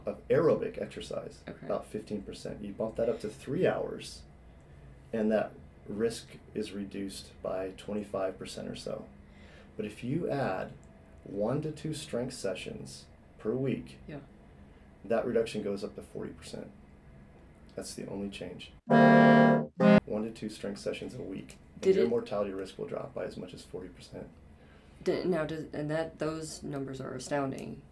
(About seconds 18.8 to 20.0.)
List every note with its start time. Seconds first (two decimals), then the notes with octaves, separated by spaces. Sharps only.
18.89 D2 C3 D#3 G3 A#3
19.78 C3 F3 G#3